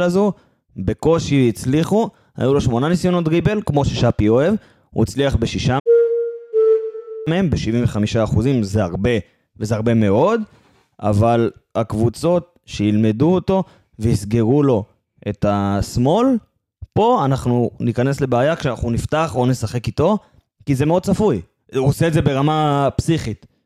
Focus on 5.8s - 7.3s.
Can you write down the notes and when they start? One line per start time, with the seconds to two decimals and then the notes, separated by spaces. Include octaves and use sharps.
5.87 A#4
6.54 A4